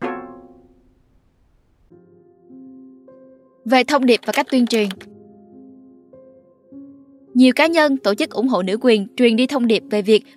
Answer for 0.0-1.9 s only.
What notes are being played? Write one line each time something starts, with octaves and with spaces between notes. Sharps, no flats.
B3 C4 F4 F#4 A4 C#5